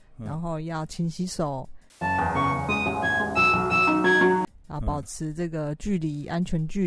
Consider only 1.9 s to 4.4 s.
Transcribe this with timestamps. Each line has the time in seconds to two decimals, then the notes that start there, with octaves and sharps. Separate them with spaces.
2.01 F#1 A5
2.18 E2
2.35 C#3 C#6
2.52 E2
2.68 G#3 D#6
2.86 A1
3.03 A1 G#6
3.20 G#3
3.36 B1 E6
3.53 B1
3.71 B1 E6
3.87 D#4
4.04 F#3 G#6
4.21 F#3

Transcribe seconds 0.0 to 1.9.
嗯然后要勤洗手，